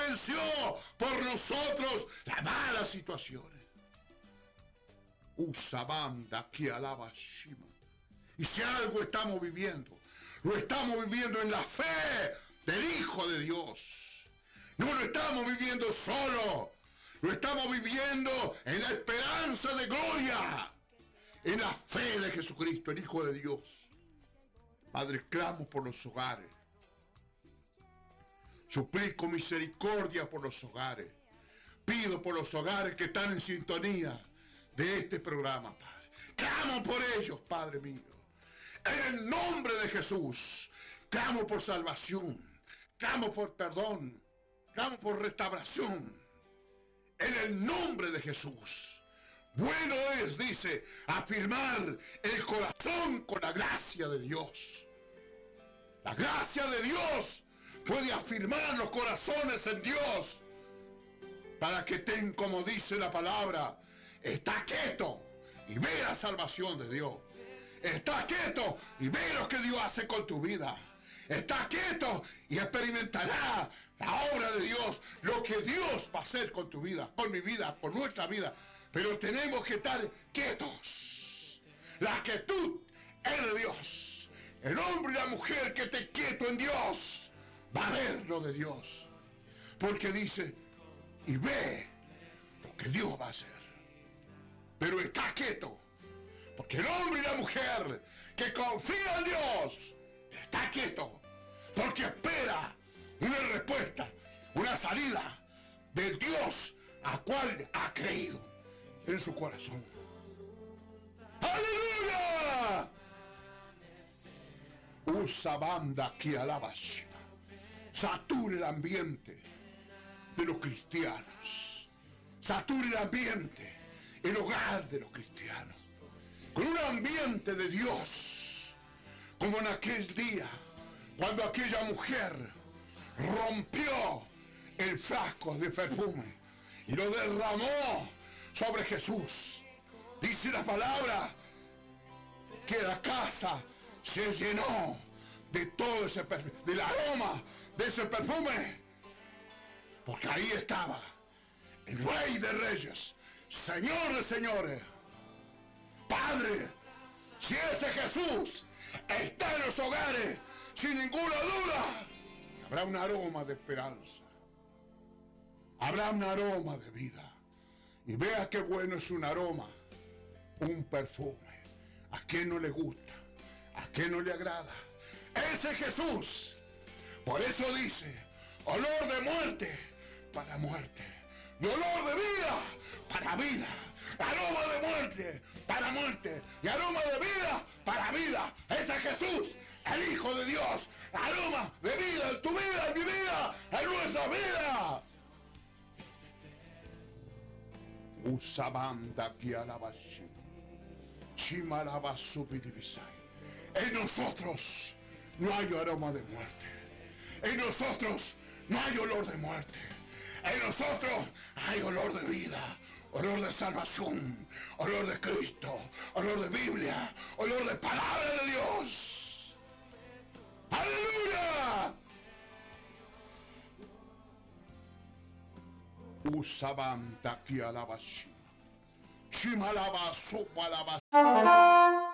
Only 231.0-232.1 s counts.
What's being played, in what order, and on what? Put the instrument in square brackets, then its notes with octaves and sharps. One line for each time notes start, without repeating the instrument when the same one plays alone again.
[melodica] D4
B3
A3
F4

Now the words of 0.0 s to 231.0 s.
venció por nosotros las malas situaciones. Usa banda que alaba Shima. Y si algo estamos viviendo, lo estamos viviendo en la fe del Hijo de Dios. No lo estamos viviendo solo. Lo estamos viviendo en la esperanza de gloria. En la fe de Jesucristo, el Hijo de Dios. Padre, clamo por los hogares. Suplico misericordia por los hogares. Pido por los hogares que están en sintonía de este programa, Padre. Clamo por ellos, Padre mío. En el nombre de Jesús. Clamo por salvación. Clamo por perdón. Clamo por restauración. En el nombre de Jesús. Bueno es, dice, afirmar el corazón con la gracia de Dios. La gracia de Dios puede afirmar los corazones en Dios para que ten, como dice la palabra, está quieto y ve la salvación de Dios. Está quieto y ve lo que Dios hace con tu vida. Está quieto y experimentará la obra de Dios, lo que Dios va a hacer con tu vida, con mi vida, con nuestra vida. Pero tenemos que estar quietos. La quietud es de Dios. El hombre y la mujer que esté quieto en Dios va a ver lo de Dios. Porque dice, y ve lo que Dios va a hacer. Pero está quieto. Porque el hombre y la mujer que confía en Dios está quieto. Porque espera una respuesta, una salida del Dios a cual ha creído en su corazón. ¡Aleluya! Usa banda que alaba Shiva. Sature el ambiente de los cristianos. Sature el ambiente, el hogar de los cristianos. Con un ambiente de Dios. Como en aquel día, cuando aquella mujer rompió el frasco de perfume y lo derramó sobre Jesús. Dice la palabra que la casa se llenó de todo ese del aroma de ese perfume. Porque ahí estaba el rey de reyes, señor de señores, padre. Si ese Jesús está en los hogares, sin ninguna duda, habrá un aroma de esperanza. Habrá un aroma de vida. Y vea qué bueno es un aroma, un perfume. ¿A quién no le gusta? ¿A quién no le agrada? Ese Jesús. Por eso dice, olor de muerte para muerte. Dolor de vida para vida. Aroma de muerte para muerte. Y aroma de vida para vida. Ese Jesús el Hijo de Dios, aroma de vida en tu vida, en mi vida, en nuestra vida. Usabanda. Chimalabasupidibisai. En nosotros no hay aroma de muerte. En nosotros no hay olor de muerte. En nosotros hay olor de vida, olor de salvación, olor de Cristo, olor de Biblia, olor de palabra de Dios. ¡Aleluya! Usabanta ki alabashima. Shimalaba sopalaba